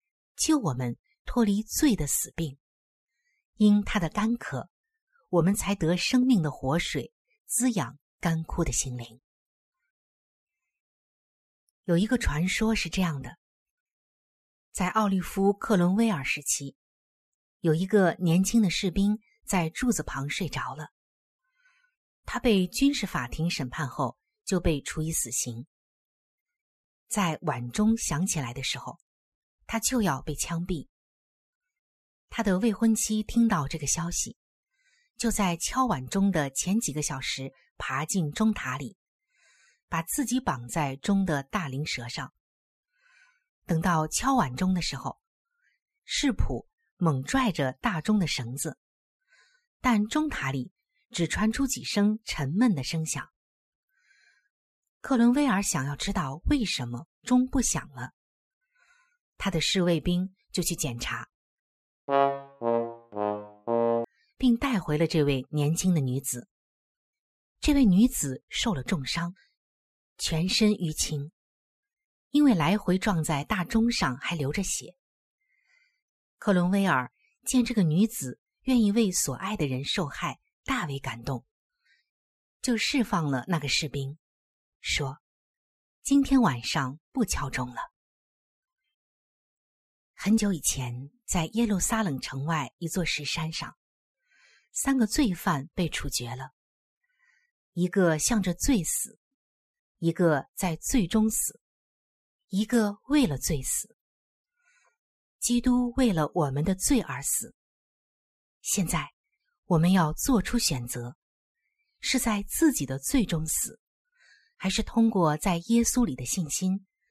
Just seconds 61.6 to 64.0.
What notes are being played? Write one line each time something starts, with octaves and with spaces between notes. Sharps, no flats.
C#3
A#2
G#2
A#2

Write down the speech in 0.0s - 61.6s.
救我们脱离罪的死病。因他的干渴，我们才得生命的活水，滋养干枯的心灵。有一个传说是这样的：在奥利夫·克伦威尔时期，有一个年轻的士兵在柱子旁睡着了。他被军事法庭审判后，就被处以死刑。在晚钟响起来的时候，他就要被枪毙。他的未婚妻听到这个消息，就在敲晚钟的前几个小时爬进钟塔里，把自己绑在钟的大灵蛇上。等到敲晚钟的时候，士普猛拽着大钟的绳子，但钟塔里。只传出几声沉闷的声响。克伦威尔想要知道为什么钟不响了，他的侍卫兵就去检查，